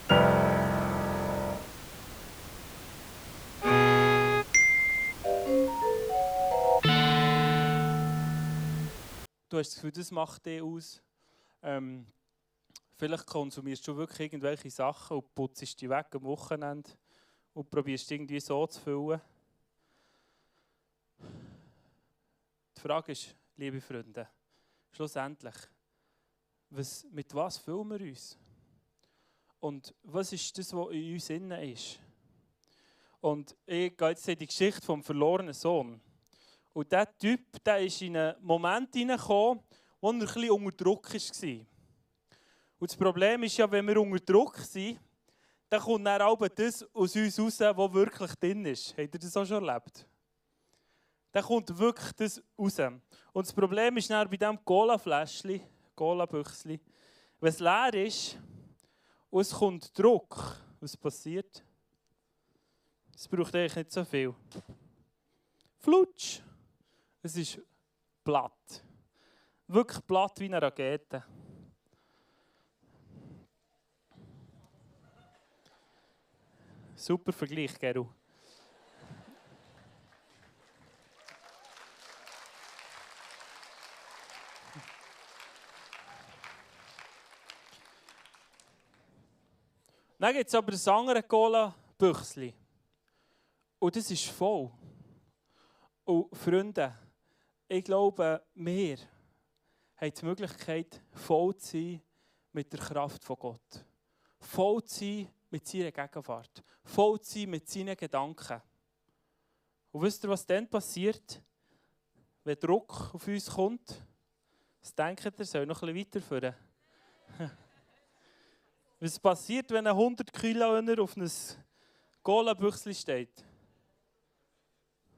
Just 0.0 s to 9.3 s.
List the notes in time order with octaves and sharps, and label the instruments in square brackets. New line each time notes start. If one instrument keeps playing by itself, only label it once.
[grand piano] F1 C2 F2 B4 F6 F7
[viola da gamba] B2 [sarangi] G#4
[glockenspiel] C7
[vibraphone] G4 B4 D5 D#5 F5
C#4 C5
A#5
A4 B4
C#5 F#5
B4 C5 E5 F#5 G#5 A#5
[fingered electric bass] D#3 A#3 [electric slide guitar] A4 F#5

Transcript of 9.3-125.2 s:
du hast das Gefühl, das macht dich aus. Ähm, vielleicht konsumierst du wirklich irgendwelche Sachen und putzt die weg am Wochenende und probierst irgendwie so zu füllen. Die Frage ist, liebe Freunde, schlussendlich, was, mit was füllen wir uns? Und was ist das, was in uns innen ist? Und ich gehe jetzt in die Geschichte vom verlorenen Sohn. Und dieser Typ, der ist in einen Moment hineingekommen, wo er bisschen unter Druck war. Und das Problem ist ja, wenn wir unter Druck sind, dann kommt dann auch das aus uns raus, was wirklich drin ist. Habt ihr das auch schon erlebt? Dann kommt wirklich das raus. Und das Problem ist dann bei diesem Cola-Fläschchen, Cola-Büchsli, wenn es leer ist und es kommt Druck, was passiert? Es braucht eigentlich nicht so viel. Flutsch! Es ist platt. Wirklich platt wie eine Rakete. Super Vergleich, Geru. Dann gibt es aber das andere Cola-Büchsli. Und das ist voll. Und Freunde, ich glaube, wir haben die Möglichkeit, voll zu sein mit der Kraft von Gott. Voll zu sein mit seiner Gegenwart. Voll zu sein mit seinen Gedanken. Und wisst ihr, was dann passiert, wenn Druck auf uns kommt? Was denkt ihr? Soll noch bisschen weiterführen? Was passiert, wenn ein 100 Kilo auf einem Gola-Büchsel steht?